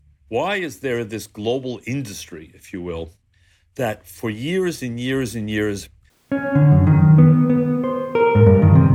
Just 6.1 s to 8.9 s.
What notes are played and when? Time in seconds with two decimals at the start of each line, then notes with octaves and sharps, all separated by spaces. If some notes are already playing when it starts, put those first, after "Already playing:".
6.32 C#4
6.55 D3
6.72 F#2
6.87 D#3
7.18 B3
7.50 B3
7.84 C5
8.15 A#4
8.35 G#2
8.46 G2
8.62 D#3
8.75 C3